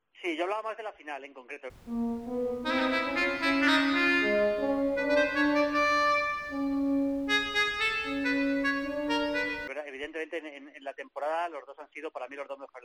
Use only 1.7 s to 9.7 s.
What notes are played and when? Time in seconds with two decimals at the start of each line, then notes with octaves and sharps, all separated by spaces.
1.88 A#3
2.27 B3
2.65 C4 D#4
2.73 E4
2.80 D#4
2.91 E4
3.04 C#4
3.16 F4
3.42 C#4 E4
3.62 D4
3.68 D#4
3.94 F4
4.20 G#3
4.58 C#4
4.97 D4 B4
5.09 B4
5.17 C5
5.36 D4 C#5
5.55 D5
5.74 D5
6.51 C#4
7.29 G#4
7.55 G#4
7.81 A4
8.06 C#4
8.25 B4
8.64 C#5
8.84 D4
9.09 A#4
9.35 B4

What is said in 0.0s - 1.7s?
Sí, yo hablaba más de la final en concreto.